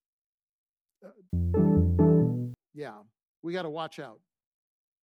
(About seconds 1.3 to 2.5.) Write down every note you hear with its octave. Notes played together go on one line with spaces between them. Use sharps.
F2
E3 G3 D4 A4
F2
E3 G3 D4 A4
B2